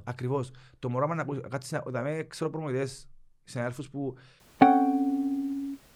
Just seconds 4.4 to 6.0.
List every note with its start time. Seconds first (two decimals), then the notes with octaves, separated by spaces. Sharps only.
4.61 C4 C#4 A4 F#5 G5